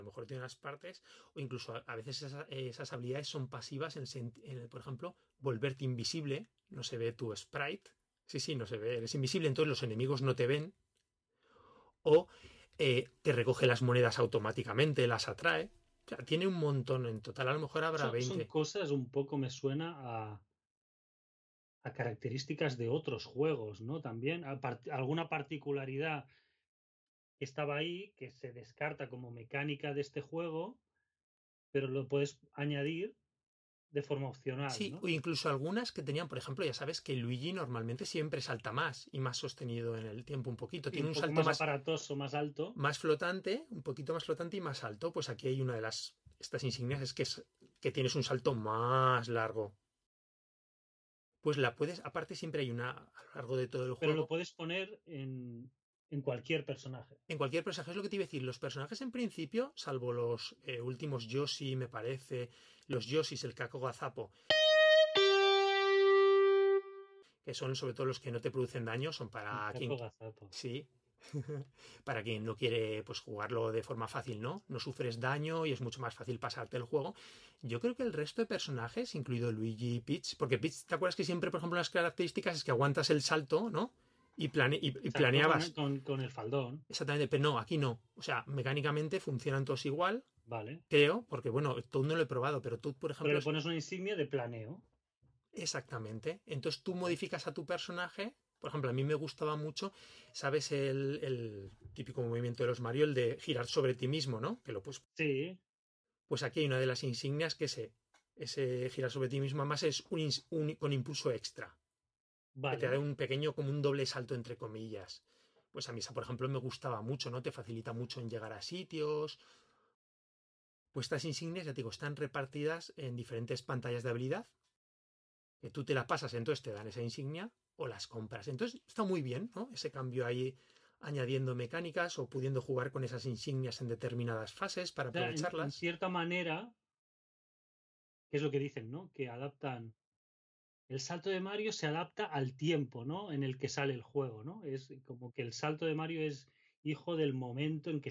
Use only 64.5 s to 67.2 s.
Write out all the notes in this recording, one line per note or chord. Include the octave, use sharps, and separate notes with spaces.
D#5
G4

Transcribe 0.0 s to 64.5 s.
mejor tiene unas partes o incluso a veces esas, habilidades son pasivas en, en, por ejemplo, volverte invisible, no se ve tu sprite, sí, sí, no se ve, eres invisible, entonces los enemigos no te ven, o eh, te recoge las monedas automáticamente, las atrae. O sea, tiene un montón en total. A lo mejor habrá 20. Son cosas un poco me suena a, a características de otros juegos, ¿no? También alguna particularidad que estaba ahí que se descarta como mecánica de este juego, pero lo puedes añadir de forma opcional. Sí, o incluso algunas que tenían, por ejemplo, ya sabes que Luigi normalmente siempre salta más y más sostenido en el tiempo un poquito. Tiene un, salto más, aparatoso, más alto. Más flotante, un poquito más flotante y más alto. Pues aquí hay una de las estas insignias es que, es que tienes un salto más largo. Pues la puedes, aparte siempre hay una a lo largo de todo el juego. Pero lo puedes poner en, en cualquier personaje. En cualquier personaje es lo que te iba a decir. Los personajes en principio, salvo los eh, últimos Yoshi, me parece, los Yoshis, el Kako Gazapo,